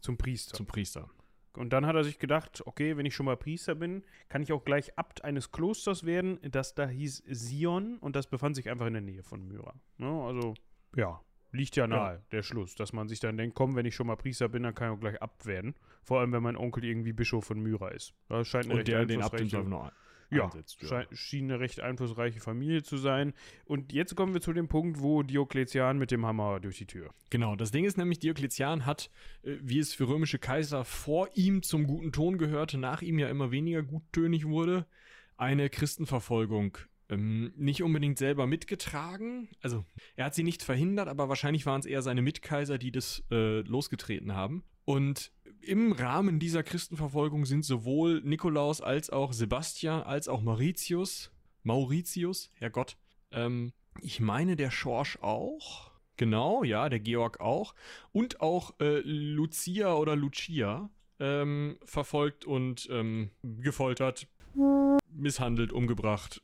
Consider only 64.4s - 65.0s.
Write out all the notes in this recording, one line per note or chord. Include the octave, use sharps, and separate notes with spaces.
C#4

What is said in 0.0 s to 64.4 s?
zum Priester. Zum Priester. Und dann hat er sich gedacht, okay, wenn ich schon mal Priester bin, kann ich auch gleich Abt eines Klosters werden, das da hieß Sion und das befand sich einfach in der Nähe von Myra. Ne? Also, ja, liegt ja nahe, der Schluss, dass man sich dann denkt, komm, wenn ich schon mal Priester bin, dann kann ich auch gleich Abt werden. Vor allem, wenn mein Onkel irgendwie Bischof von Myra ist. Das scheint Und recht der den Abt noch ja, einsetzt. schei- schien eine recht einflussreiche Familie zu sein. Und jetzt kommen wir zu dem Punkt, wo Diokletian mit dem Hammer durch die Tür. Genau, das Ding ist nämlich, Diokletian hat, äh, wie es für römische Kaiser vor ihm zum guten Ton gehörte, nach ihm ja immer weniger guttönig wurde, eine Christenverfolgung ähm, nicht unbedingt selber mitgetragen. Also er hat sie nicht verhindert, aber wahrscheinlich waren es eher seine Mitkaiser, die das äh, losgetreten haben. Und im Rahmen dieser Christenverfolgung sind sowohl Nikolaus als auch Sebastian als auch Mauritius, Mauritius, Herrgott, ähm, ich meine der Schorsch auch. Genau, ja, der Georg auch. Und auch äh, Lucia oder Lucia ähm, verfolgt und ähm, gefoltert,